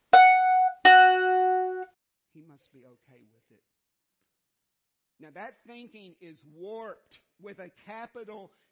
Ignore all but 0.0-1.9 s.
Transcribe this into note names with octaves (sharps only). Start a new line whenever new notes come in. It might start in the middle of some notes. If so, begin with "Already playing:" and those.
F#5
F#4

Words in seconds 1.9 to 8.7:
He must be okay with it. Now that thinking is warped with a capital